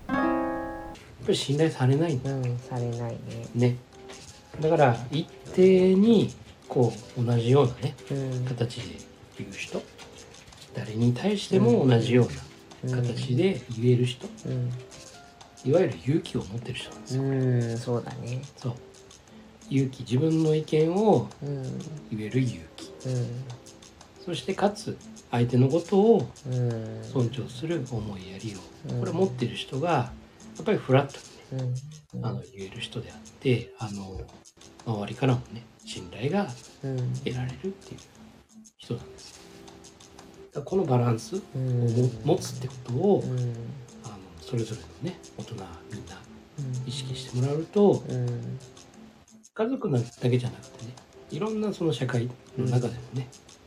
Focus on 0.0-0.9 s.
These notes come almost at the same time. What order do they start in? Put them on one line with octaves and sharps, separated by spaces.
C4 C#4 D#5 E4